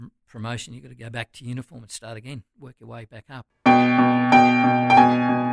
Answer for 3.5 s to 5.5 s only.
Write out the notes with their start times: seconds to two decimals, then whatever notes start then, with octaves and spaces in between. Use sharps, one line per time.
3.66 B2 G5
3.98 B2
4.32 B2 G5
4.64 B2
4.90 G5
4.97 B2 G#5
5.29 B2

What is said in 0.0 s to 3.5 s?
promotion, you've got to go back to uniform and start again, work your way back up.